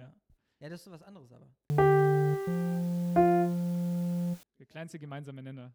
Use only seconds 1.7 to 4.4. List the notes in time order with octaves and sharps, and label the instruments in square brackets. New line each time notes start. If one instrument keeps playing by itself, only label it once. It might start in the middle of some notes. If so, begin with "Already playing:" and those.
Already playing: [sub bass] D3
[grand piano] G4
[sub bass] F3
[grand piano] F4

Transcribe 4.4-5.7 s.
Der kleinste gemeinsame Nenner.